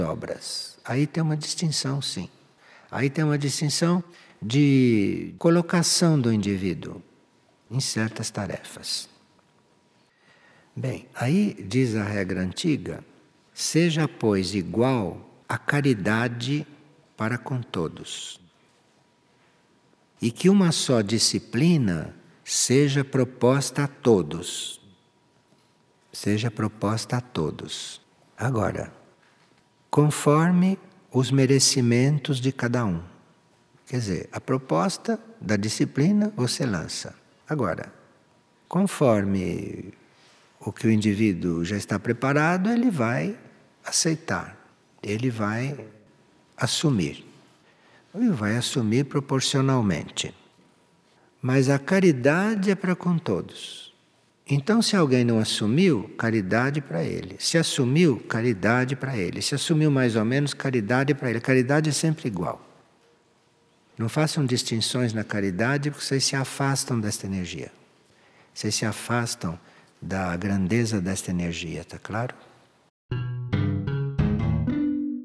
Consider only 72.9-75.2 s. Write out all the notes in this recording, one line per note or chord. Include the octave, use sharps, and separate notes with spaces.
B2
G2 C#3 E3
C#3
D2 G#2 C#3 G#3
D#2 A2
B3 C4 D4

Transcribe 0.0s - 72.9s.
obras. Aí tem uma distinção, sim. Aí tem uma distinção de colocação do indivíduo em certas tarefas. Bem, aí diz a regra antiga: seja, pois, igual a caridade para com todos. E que uma só disciplina seja proposta a todos seja proposta a todos. Agora, conforme os merecimentos de cada um. Quer dizer, a proposta da disciplina você lança. Agora, conforme o que o indivíduo já está preparado, ele vai aceitar, ele vai assumir. Ele vai assumir proporcionalmente. Mas a caridade é para com todos. Então, se alguém não assumiu, caridade para ele. Se assumiu, caridade para ele. Se assumiu mais ou menos, caridade para ele. Caridade é sempre igual. Não façam distinções na caridade porque vocês se afastam desta energia. Vocês se afastam da grandeza desta energia, tá claro?